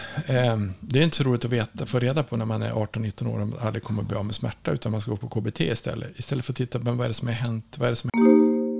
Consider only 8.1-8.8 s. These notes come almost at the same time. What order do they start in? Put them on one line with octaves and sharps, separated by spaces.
A#3 G4 D#4 C5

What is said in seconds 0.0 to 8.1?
eh, Det är inte så roligt att veta, få reda på när man är 18-19 år om man aldrig kommer att bli av med smärta. Utan man ska gå på KBT istället. Istället för att titta på vad är det som har hänt, vad är det som